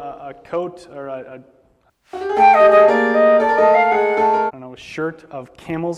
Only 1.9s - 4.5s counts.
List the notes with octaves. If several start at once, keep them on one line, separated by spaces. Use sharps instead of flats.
F#4
G4
G#4
A3 A4 G5
D#5
G4
G#4 D#5
A4
A#3 A#4 D5
D#5
A4 D5
A#4
A3 A4 D#5
F5
G#3 G#4 F#5
A3 A4
A#4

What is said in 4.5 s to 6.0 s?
don't know, a shirt of camel's